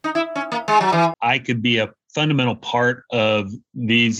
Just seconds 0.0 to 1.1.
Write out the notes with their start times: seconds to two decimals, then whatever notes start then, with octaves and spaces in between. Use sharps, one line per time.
0.04 D#4
0.15 E4
0.36 C#4
0.52 A#3
0.68 G#3
0.81 F#3
0.92 E3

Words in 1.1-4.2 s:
I could be a fundamental part of these